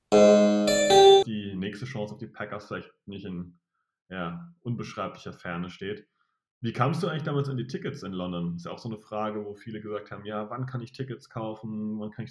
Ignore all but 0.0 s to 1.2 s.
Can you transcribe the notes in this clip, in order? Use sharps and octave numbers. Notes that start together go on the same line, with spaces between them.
G#2
D5
G4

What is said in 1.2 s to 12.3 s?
die nächste Chance auf die Packers vielleicht nicht in ja, unbeschreiblicher Ferne steht. Wie kamst du eigentlich damals an die Tickets in London? Ist ja auch so eine Frage, wo viele gesagt haben, ja, wann kann ich Tickets kaufen? Wann kann ich